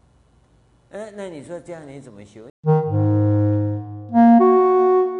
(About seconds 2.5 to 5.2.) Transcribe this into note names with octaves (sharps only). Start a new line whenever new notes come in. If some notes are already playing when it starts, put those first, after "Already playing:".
D#3
G#2
A#3
F#4